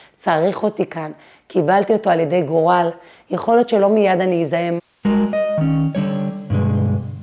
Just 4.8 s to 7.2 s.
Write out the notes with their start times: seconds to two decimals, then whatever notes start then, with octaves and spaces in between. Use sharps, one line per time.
5.05 G3 G#3 F#4 A#4
5.33 D#5
5.58 D#3 C#4
5.95 D3 G3 C#5
6.50 G2 B2 D3 G#3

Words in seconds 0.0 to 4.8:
צריך אותי כאן, קיבלתי אותו על ידי גורל. יכול להיות שלא מיד אני אזהם